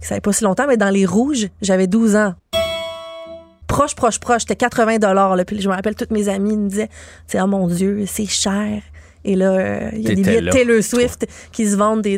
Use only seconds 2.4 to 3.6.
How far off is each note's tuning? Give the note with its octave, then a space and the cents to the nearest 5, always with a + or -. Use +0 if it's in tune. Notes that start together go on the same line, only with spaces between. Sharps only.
E4 +0 C#6 +0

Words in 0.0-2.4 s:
Ça n'avait pas si longtemps, mais dans les rouges, j'avais 12 ans.